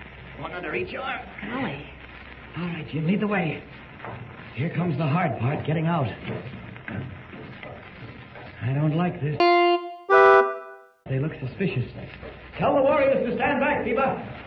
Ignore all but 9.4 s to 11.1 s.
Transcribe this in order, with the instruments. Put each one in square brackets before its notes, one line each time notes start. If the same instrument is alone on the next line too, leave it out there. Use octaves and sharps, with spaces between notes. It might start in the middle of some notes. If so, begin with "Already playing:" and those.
Already playing: [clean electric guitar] F4
[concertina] G4 B4 E5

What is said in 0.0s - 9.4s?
One under each arm. Golly. All right, Jim, lead the way. Here comes the hard part, getting out. I don't like this.